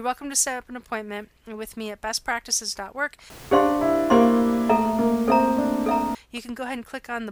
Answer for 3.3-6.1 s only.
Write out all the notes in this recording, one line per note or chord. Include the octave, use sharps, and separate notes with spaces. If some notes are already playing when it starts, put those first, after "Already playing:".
D4 G4 C5 F5 C6
E4
A#3 G4 C5 F5 C6
A3 A4 E5 A#5
A#3
C4 A4 E5 A#5
D4
A4 E5 A#5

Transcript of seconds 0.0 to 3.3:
welcome to set up an appointment with me at bestpractices.work.